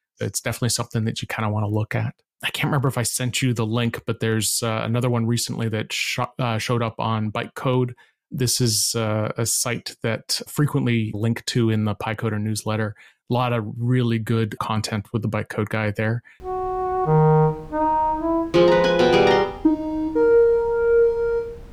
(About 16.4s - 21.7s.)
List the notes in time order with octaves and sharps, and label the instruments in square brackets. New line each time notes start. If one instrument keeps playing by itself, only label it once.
[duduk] F#4
D#3
D#4
E4
[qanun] F3 G#3
B4 A#5
B4 G#5
B2 G5
G3 G#4
A#5 C6
[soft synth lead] D#4
A#4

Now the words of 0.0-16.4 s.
It's definitely something that you kind of want to look at. I can't remember if I sent you the link, but there's uh, another one recently that sh- uh, showed up on Bitecode. This is uh, a site that frequently linked to in the PyCoder newsletter. A lot of really good content with the Bitecode guy there